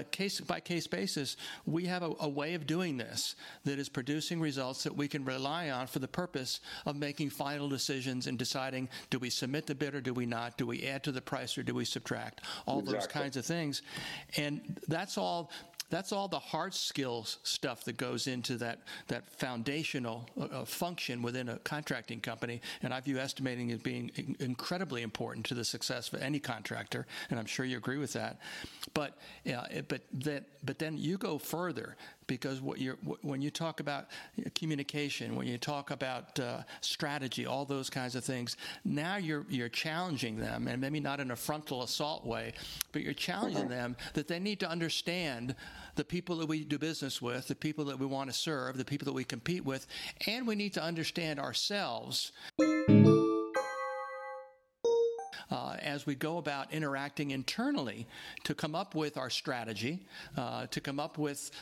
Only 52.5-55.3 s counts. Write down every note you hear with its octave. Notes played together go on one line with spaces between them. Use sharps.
D#4 C5 E6 A6 C7
A2 D3 G#3 C#4 D#4
E4 A4 D6
C5 G#5 C#6 D#6 G6 B6
A#4
G5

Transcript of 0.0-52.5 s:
case by case basis, we have a, a way of doing this that is producing results that we can rely on for the purpose of making final decisions and deciding do we submit the bid or do we not? Do we add to the price or do we subtract? All exactly. those kinds of things. And that's all that's all the hard skills stuff that goes into that that foundational uh, uh, function within a contracting company. And I view estimating as being in- incredibly important to the success of any contractor, and I'm sure you agree with that. But uh, but that but then you go further because what you're when you talk about communication, when you talk about uh, strategy, all those kinds of things, now you're you're challenging them, and maybe not in a frontal assault way, but you're challenging mm-hmm. them that they need to understand the people that we do business with, the people that we want to serve, the people that we compete with, and we need to understand ourselves